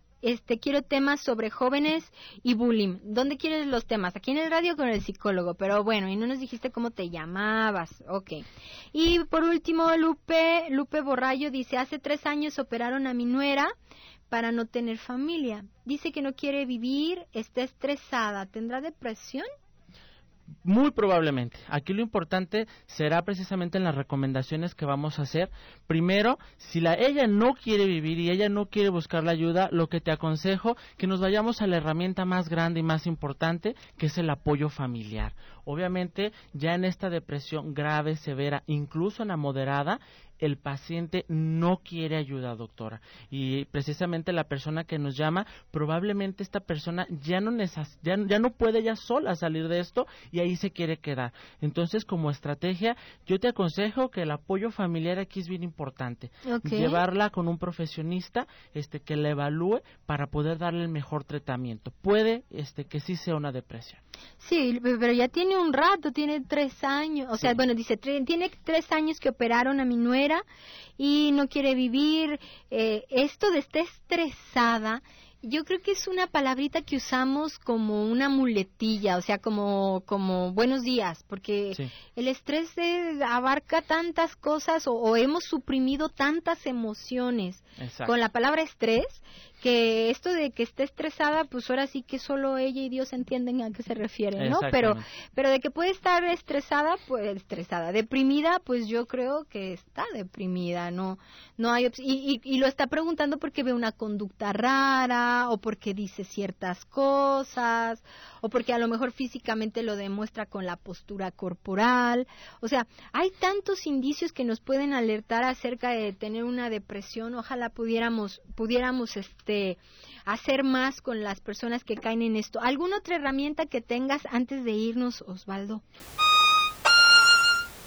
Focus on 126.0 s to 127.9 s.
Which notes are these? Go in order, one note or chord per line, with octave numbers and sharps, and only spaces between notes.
D#6
F6